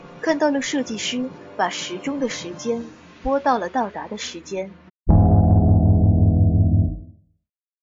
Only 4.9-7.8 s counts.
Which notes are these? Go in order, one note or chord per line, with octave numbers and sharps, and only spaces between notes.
G1 E2 G#2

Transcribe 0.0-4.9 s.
看到了设计师把时钟的时间拨到了到达的时间，